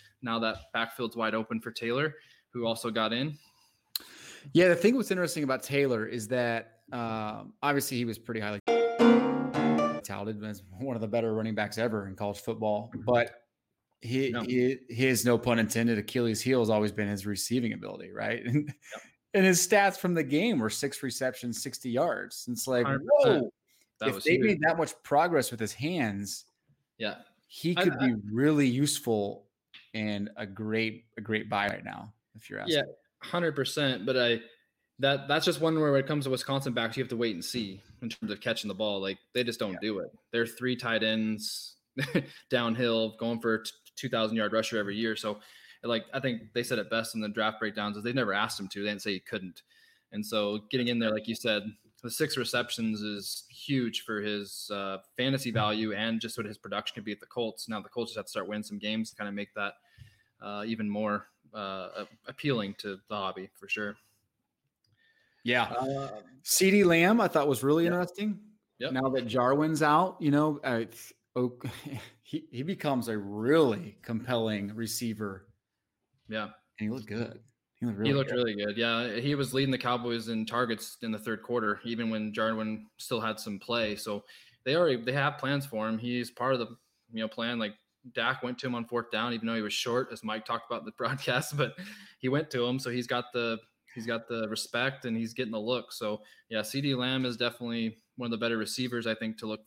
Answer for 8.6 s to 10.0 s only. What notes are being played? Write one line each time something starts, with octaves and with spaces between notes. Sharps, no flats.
A#4 F5
D2 A#3 C4 A#4 B4 A#5
D#2 D3 D#3
D5